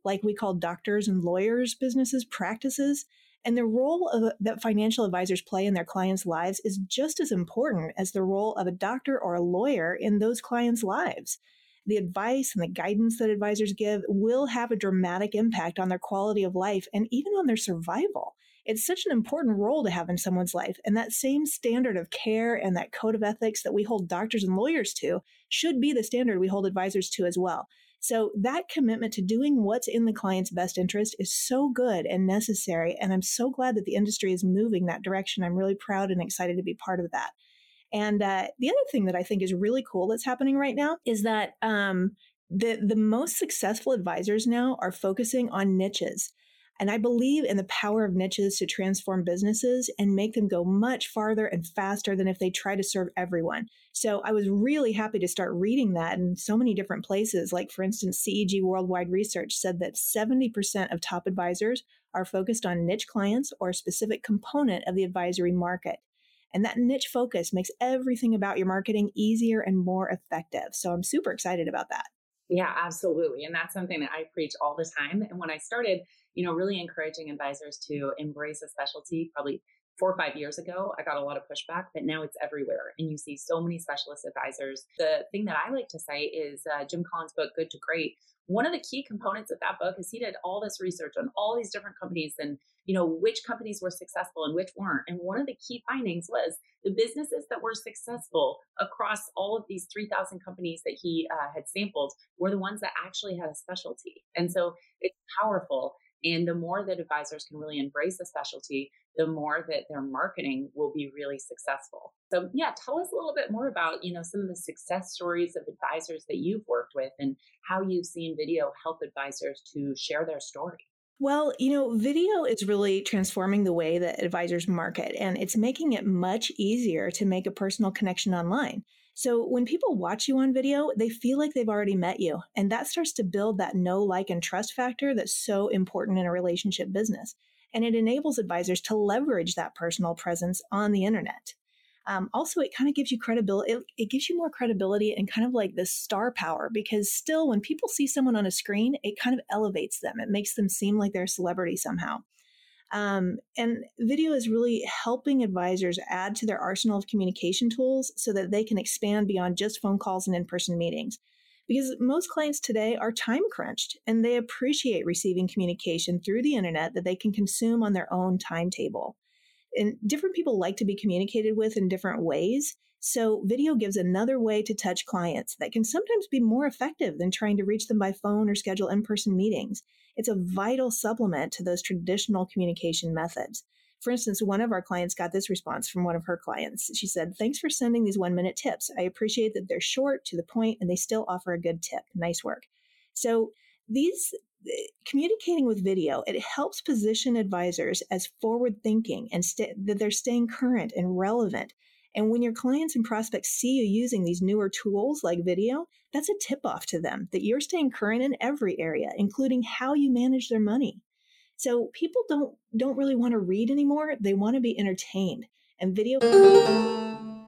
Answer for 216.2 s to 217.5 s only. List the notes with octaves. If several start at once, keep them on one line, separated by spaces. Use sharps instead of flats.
A#3
G4
G3
A#4
A3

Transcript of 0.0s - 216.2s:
like we call doctors and lawyers businesses practices. And the role of, that financial advisors play in their clients' lives is just as important as the role of a doctor or a lawyer in those clients' lives. The advice and the guidance that advisors give will have a dramatic impact on their quality of life and even on their survival. It's such an important role to have in someone's life. And that same standard of care and that code of ethics that we hold doctors and lawyers to should be the standard we hold advisors to as well. So that commitment to doing what's in the client's best interest is so good and necessary. And I'm so glad that the industry is moving that direction. I'm really proud and excited to be part of that. And uh, the other thing that I think is really cool that's happening right now is that um, the the most successful advisors now are focusing on niches. And I believe in the power of niches to transform businesses and make them go much farther and faster than if they try to serve everyone. So I was really happy to start reading that in so many different places. Like, for instance, CEG Worldwide Research said that 70% of top advisors are focused on niche clients or a specific component of the advisory market. And that niche focus makes everything about your marketing easier and more effective. So I'm super excited about that. Yeah, absolutely. And that's something that I preach all the time. And when I started, you know, really encouraging advisors to embrace a specialty, probably four or five years ago, I got a lot of pushback, but now it's everywhere. And you see so many specialist advisors. The thing that I like to cite is uh, Jim Collins' book, Good to Great. One of the key components of that book is he did all this research on all these different companies and, you know, which companies were successful and which weren't. And one of the key findings was the businesses that were successful across all of these 3,000 companies that he uh, had sampled were the ones that actually had a specialty. And so it's powerful. And the more that advisors can really embrace a specialty, the more that their marketing will be really successful. So yeah, tell us a little bit more about, you know, some of the success stories of advisors that you've worked with and how you've seen video help advisors to share their story. Well, you know, video is really transforming the way that advisors market, and it's making it much easier to make a personal connection online. So when people watch you on video, they feel like they've already met you. And that starts to build that know, like, and trust factor that's so important in a relationship business. And it enables advisors to leverage that personal presence on the internet. Um, also, it kind of gives you credibility. It, it, gives you more credibility and kind of like this star power because still, when people see someone on a screen, it kind of elevates them. It makes them seem like they're a celebrity somehow. Um, and video is really helping advisors add to their arsenal of communication tools so that they can expand beyond just phone calls and in person meetings. Because most clients today are time crunched and they appreciate receiving communication through the internet that they can consume on their own timetable. And different people like to be communicated with in different ways. So video gives another way to touch clients that can sometimes be more effective than trying to reach them by phone or schedule in-person meetings. It's a vital supplement to those traditional communication methods. For instance, one of our clients got this response from one of her clients. She said, Thanks for sending these one minute tips. I appreciate that they're short, to the point, and they still offer a good tip. Nice work. So these eh, communicating with video, it helps position advisors as forward thinking and st- that they're staying current and relevant and when your clients and prospects see you using these newer tools like video, that's a tip off to them that you're staying current in every area, including how you manage their money. So people don't, don't really want to read anymore. They want to be entertained and video